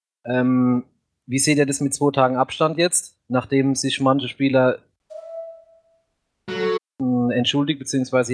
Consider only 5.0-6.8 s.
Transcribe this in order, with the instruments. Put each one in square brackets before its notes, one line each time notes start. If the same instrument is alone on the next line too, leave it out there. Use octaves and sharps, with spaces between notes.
[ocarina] D#5
E5
[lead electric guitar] F#3 [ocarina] A4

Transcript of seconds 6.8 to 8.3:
äh, entschuldigt bzw.